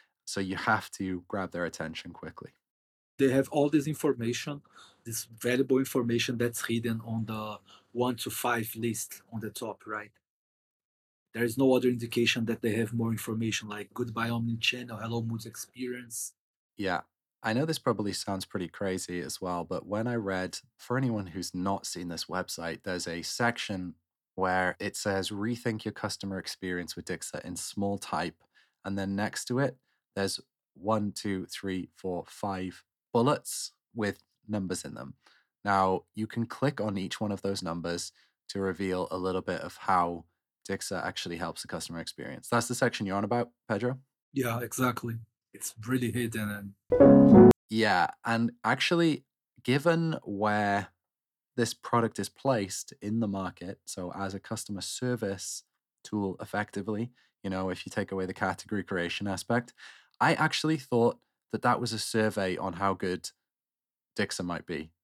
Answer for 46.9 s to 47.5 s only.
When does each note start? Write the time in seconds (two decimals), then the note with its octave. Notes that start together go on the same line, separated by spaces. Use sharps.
46.92 B4
47.00 C#3 G#3 B3 C#5
47.31 A2 F#3 B3